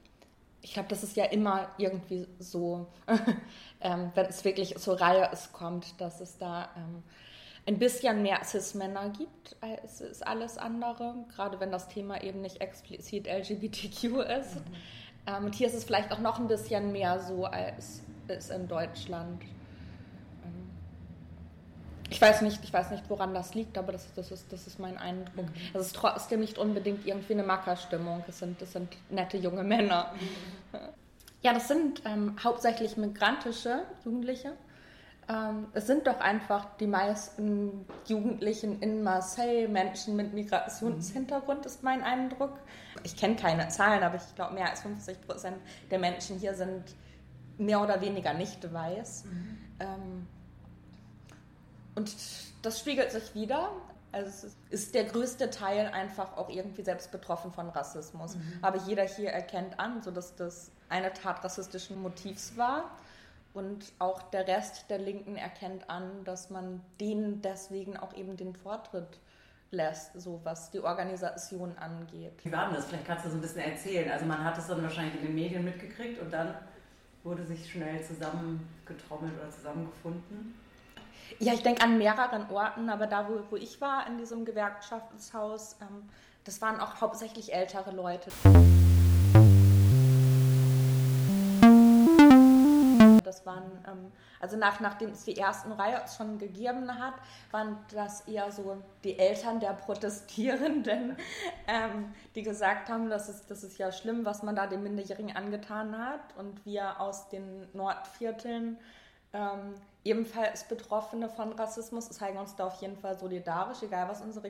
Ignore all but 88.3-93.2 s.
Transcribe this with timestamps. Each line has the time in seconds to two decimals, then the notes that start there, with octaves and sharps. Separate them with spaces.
88.45 G2
88.54 F2
89.23 G2
89.35 A2
89.47 G2
89.92 C3
91.29 G3
91.62 A#3
92.07 E4
92.19 D4
92.30 C4
92.65 D4
92.83 C4
92.94 A#3
93.00 A3